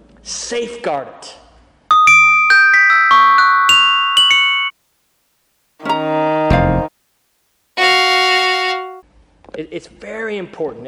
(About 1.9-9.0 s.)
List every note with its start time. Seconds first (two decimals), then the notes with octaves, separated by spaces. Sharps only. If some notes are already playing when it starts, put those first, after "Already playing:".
1.91 D#6
2.07 D7
2.50 G6
2.74 B6
2.90 E6
3.11 C#6
3.38 F#6
3.69 F7
4.17 F#7
4.31 C#7
5.85 D#3 C#4 A#5
6.50 F1 E2 C5 D5 F5
7.77 F#4 F5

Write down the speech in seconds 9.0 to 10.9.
it it's very important.